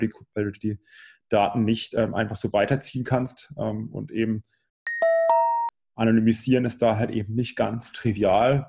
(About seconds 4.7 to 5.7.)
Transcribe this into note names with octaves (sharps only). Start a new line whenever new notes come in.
A#6
E5
A#5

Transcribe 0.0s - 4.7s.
du die, weil du die Daten nicht ähm, einfach so weiterziehen kannst. Ähm, und eben